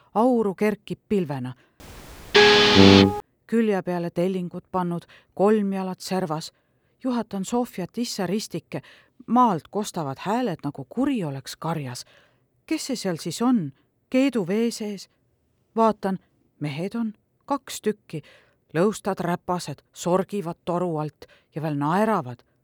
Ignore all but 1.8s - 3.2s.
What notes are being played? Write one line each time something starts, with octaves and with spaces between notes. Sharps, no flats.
G#2 B2 G#4
G2